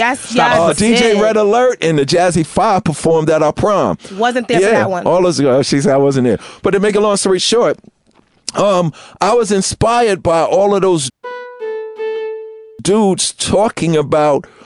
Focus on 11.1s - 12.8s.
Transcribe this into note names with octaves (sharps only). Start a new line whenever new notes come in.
B4
A4
A4